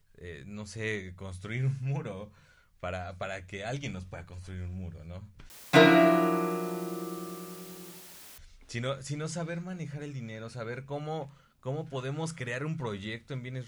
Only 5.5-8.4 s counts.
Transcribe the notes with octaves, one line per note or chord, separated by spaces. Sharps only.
F3 F#3 D4 E4 A#4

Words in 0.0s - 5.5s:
eh, no sé, construir un muro para, para que alguien nos pueda construir un muro, ¿no?